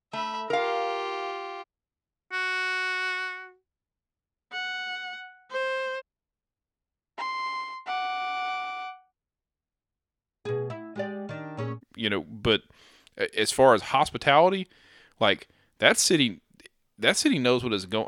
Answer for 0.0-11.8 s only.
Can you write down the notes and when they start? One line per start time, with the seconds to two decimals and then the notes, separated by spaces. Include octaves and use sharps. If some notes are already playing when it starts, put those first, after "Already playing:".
0.13 A3 E5 B5
0.50 F4 G4 A#4 F5
2.33 F#4
4.53 F#5
5.51 C5
7.18 C6
7.87 F#5 D6
10.45 B2 G#4
10.70 E4
10.96 G#3 G4 D5
11.29 D#3 D4
11.57 A#2 C#4 G#4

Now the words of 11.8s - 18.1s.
you know, but as far as hospitality, like that city that city knows what is going.